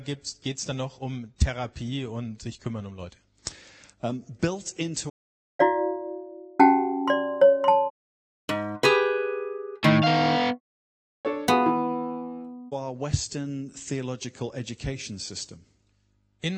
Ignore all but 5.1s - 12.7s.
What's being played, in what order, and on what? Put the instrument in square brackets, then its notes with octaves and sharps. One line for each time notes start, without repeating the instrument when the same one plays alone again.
[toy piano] E4 F#4 D5 F5
C#4 F#4 G4 F#5 G5 A5
D5 C6
C#5
A5 C6
[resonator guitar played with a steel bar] G#2
G4 G#4 B4
[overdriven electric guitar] A2 [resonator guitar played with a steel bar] D#3
[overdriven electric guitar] B3 F5
[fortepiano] D4 A4 C#5
[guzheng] B3 [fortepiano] F4 F#4 G#4
[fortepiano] E3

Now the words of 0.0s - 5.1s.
geht es dann noch um Therapie und sich kümmern um Leute. Um, built into